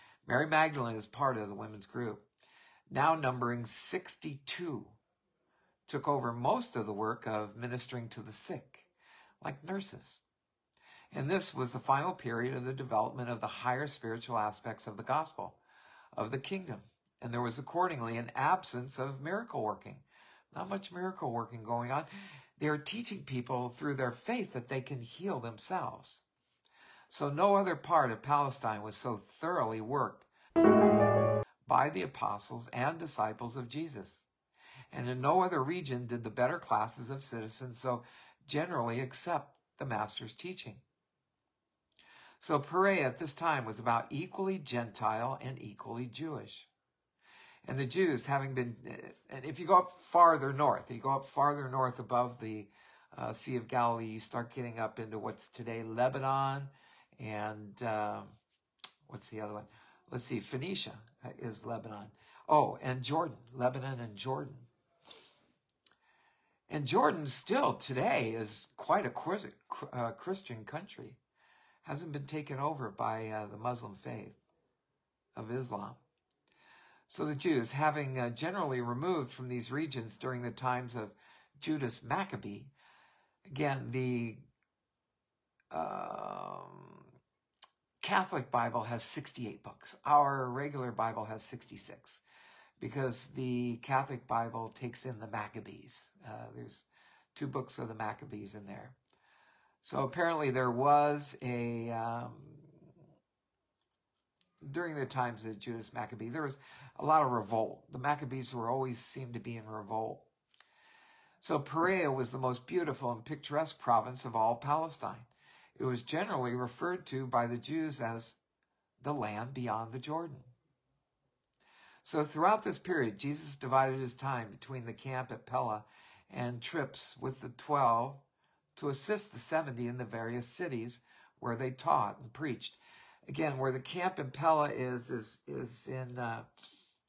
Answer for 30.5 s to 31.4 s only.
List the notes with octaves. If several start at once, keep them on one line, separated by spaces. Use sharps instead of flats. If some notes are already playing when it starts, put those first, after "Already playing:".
E4
A2 G#3 F#4
G#4
D5
C#5